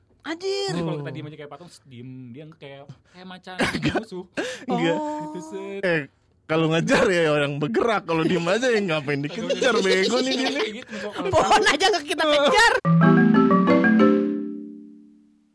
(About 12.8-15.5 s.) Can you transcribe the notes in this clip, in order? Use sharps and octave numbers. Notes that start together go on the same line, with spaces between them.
E3
G3 B3 E4 G4
A3
C4 G4
F#3
C4 E4 B4 D5
A3
D4 G4 C5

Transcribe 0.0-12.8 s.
Anjir. Jadi kalau kita diem aja kayak patung, diem dia kayak kayak macan musuh. Enggak. Gitu set. Eh, kalau ngejar ya orang bergerak, kalau diem aja ya ngapain dikejar bego nih dia nih. Kayak gitu, kalau- Pohon aja nggak kita kejar.